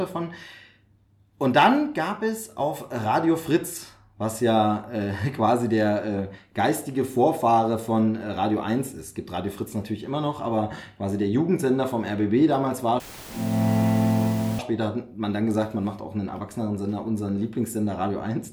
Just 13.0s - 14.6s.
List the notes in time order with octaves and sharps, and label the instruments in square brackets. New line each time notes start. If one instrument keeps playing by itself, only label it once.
[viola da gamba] F2 A2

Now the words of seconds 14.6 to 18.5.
Später hat man dann gesagt, man macht auch einen erwachseneren Sender, unseren Lieblingssender Radio 1,